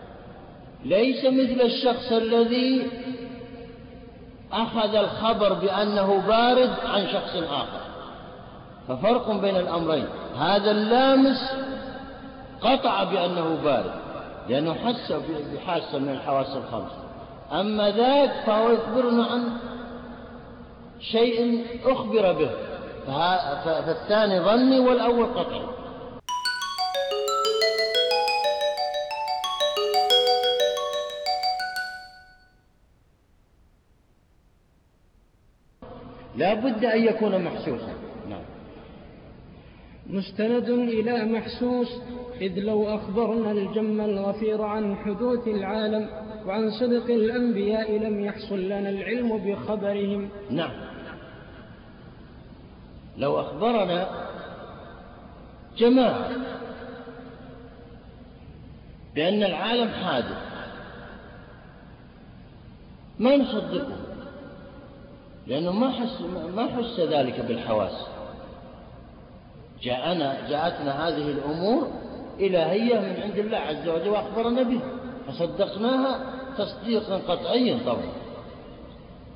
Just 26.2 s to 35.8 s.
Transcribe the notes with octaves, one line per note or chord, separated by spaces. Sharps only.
B5
F#6
C#6
F#5
C#5
G#4
E6
A4
E5
E5
B4
G#5
G#5
D5
D5
F#5
D5
A5
F#5
C#6
D5
G#4
F#5
B4
F#5
B4
D5
C#6
D5
D5
F#5
F#5
F#6
F#6